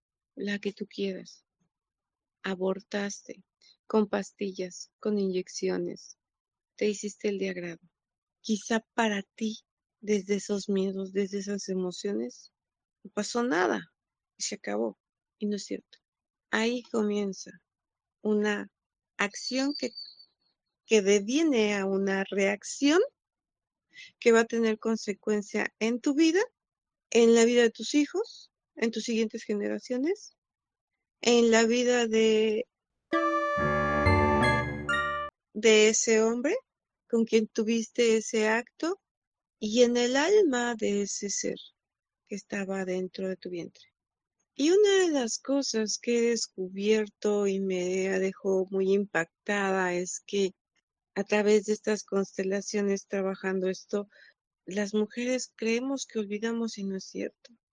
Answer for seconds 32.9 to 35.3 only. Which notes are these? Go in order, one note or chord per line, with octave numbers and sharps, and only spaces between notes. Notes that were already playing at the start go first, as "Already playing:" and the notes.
E4 D5 D6
D2 C#4
F#2 A5 C7
B2 G#6 C7
D5 F6 A#6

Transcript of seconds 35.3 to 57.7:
de ese hombre con quien tuviste ese acto y en el alma de ese ser que estaba dentro de tu vientre. Y una de las cosas que he descubierto y me dejó muy impactada es que a través de estas constelaciones trabajando esto, las mujeres creemos que olvidamos y no es cierto.